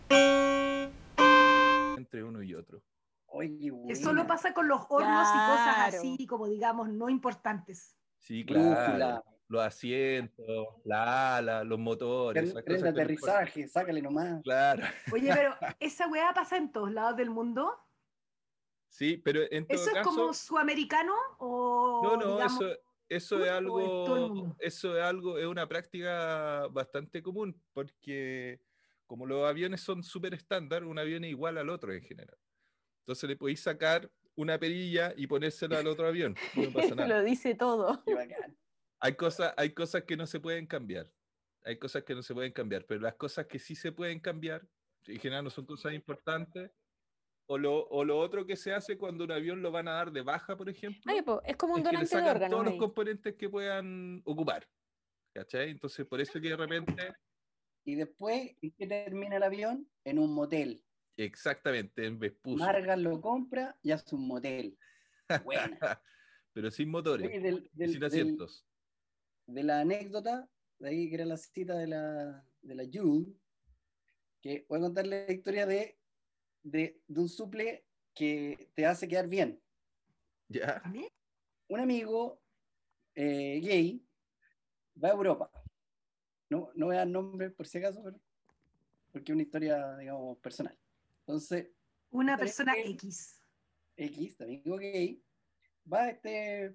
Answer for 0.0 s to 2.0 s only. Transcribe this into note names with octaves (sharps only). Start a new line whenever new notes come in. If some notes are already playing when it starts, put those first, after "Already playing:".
C#4 G5 C#6
D4 C5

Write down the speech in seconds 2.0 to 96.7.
entre uno y otro. Oye, buena. solo pasa con los hornos y cosas así, como digamos, no importantes. Sí, claro. Brújula, los asientos, la ala, los motores. Tren de aterrizaje, sácale nomás. Claro, Oye, pero esa weá pasa en todos lados del mundo. sí, pero en todo ¿Eso es como sudamericano o No, no, digamos, eso, eso ¿tú es algo, eso es algo, es una práctica bastante común, porque como los aviones son súper estándar, un avión es igual al otro en general. Entonces le podéis sacar una perilla y ponérsela al otro avión, no pasa nada. Lo dice todo. Qué bacán. Hay cosas, hay cosas que no se pueden cambiar. Hay cosas que no se pueden cambiar, pero las cosas que sí se pueden cambiar, en general no son cosas importantes. O lo, o lo otro que se hace cuando un avión lo van a dar de baja, por ejemplo, Oye, po, es como un es que le donante de sacan órganos. todos los ahí. componentes que puedan ocupar. ¿Cachai? Entonces, por eso que de repente, Y después, ¿en qué termina el avión? En un motel. exactamente, en Vespucio, Margan lo compra y hace un motel. Buena. pero sin motores, Oye, del- y del- sin del- asientos. De la anécdota, de ahí que era la cita de la, de la Jude, que voy a contar la historia de, de, de un suple que te hace quedar bien. ¿Ya? ¿A mí? Un amigo eh, gay va a Europa. No, no voy a dar nombre por si acaso, pero, porque es una historia, digamos, personal. Entonces, Una Pero persona que- X. X, amigo gay, va a este